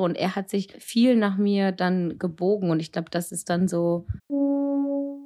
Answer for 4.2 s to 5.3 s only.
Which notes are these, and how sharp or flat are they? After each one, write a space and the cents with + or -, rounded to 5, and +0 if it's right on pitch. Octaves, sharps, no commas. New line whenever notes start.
C#4 +20